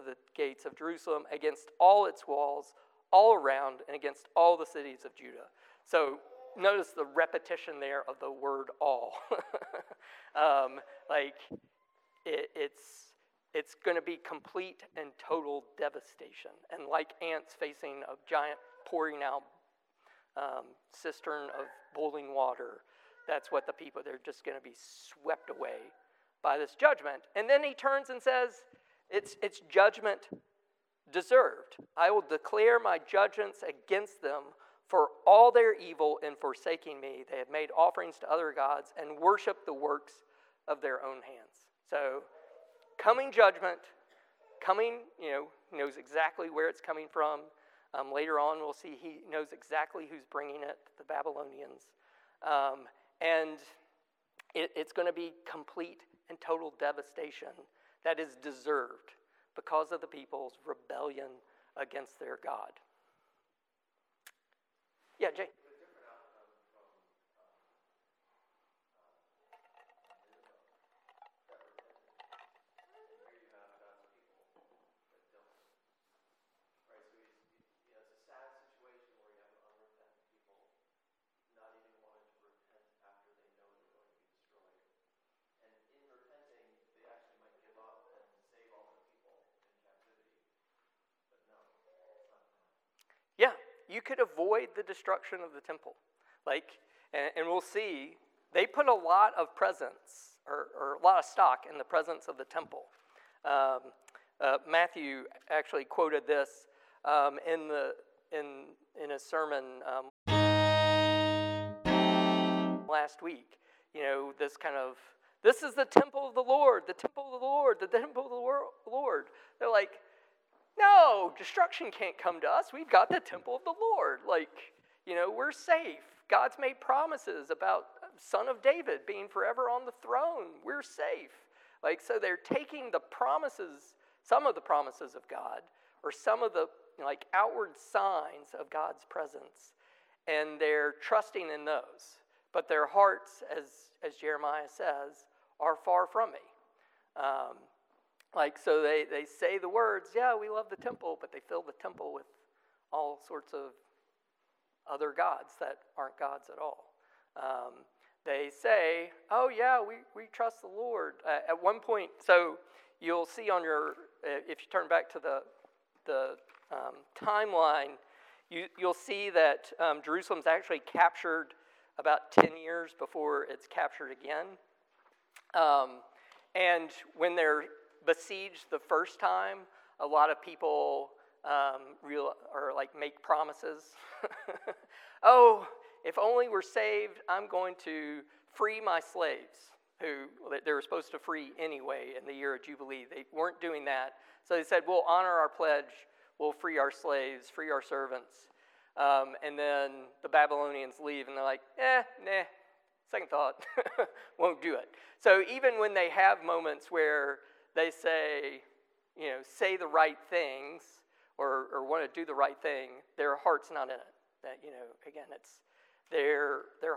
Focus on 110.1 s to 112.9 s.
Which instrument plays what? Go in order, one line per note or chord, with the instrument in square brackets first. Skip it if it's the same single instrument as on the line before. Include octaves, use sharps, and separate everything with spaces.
[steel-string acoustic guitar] G#2 G#4 [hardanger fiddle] D#4
[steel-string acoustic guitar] F#3 C4 D#4 [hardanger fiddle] A3 G4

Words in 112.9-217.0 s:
last week. You know, this kind of, this is the temple of the Lord, the temple of the Lord, the temple of the Lord. They're like, no, destruction can't come to us. We've got the temple of the Lord. Like, you know, we're safe. God's made promises about son of David being forever on the throne. We're safe. Like so they're taking the promises, some of the promises of God or some of the like outward signs of God's presence and they're trusting in those. But their hearts as as Jeremiah says are far from me. Um, like so they, they say the words, yeah, we love the temple, but they fill the temple with all sorts of other gods that aren't gods at all. Um, they say, oh, yeah, we, we trust the Lord. Uh, at one point, so you'll see on your, uh, if you turn back to the, the um, timeline, you, you'll see that um, Jerusalem's actually captured about 10 years before it's captured again. Um, and when they're besieged the first time, a lot of people um, real or like make promises. oh, if only we're saved, I'm going to free my slaves who they were supposed to free anyway in the year of Jubilee. They weren't doing that. So they said, We'll honor our pledge, we'll free our slaves, free our servants. Um, and then the Babylonians leave and they're like, Eh, nah, second thought, won't do it. So even when they have moments where they say, you know, say the right things, or, or want to do the right thing, their heart's not in it. That, you know, again, it's their, their